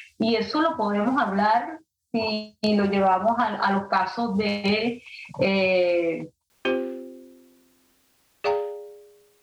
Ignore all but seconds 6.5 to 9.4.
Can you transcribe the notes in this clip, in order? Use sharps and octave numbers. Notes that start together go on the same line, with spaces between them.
C4 F4 G4 C5
G#4 D5 F5 G5 A#5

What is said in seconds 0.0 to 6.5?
y eso lo podemos hablar si lo llevamos a, los casos de, eh,